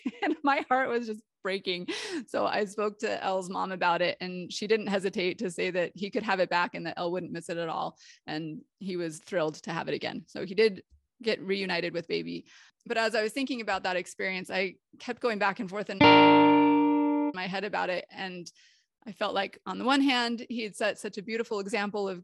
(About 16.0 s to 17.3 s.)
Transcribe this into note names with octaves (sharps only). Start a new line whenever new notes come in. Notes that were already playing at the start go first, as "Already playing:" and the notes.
D4 A#4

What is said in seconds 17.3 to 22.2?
my head about it. And I felt like, on the one hand, he had set such a beautiful example of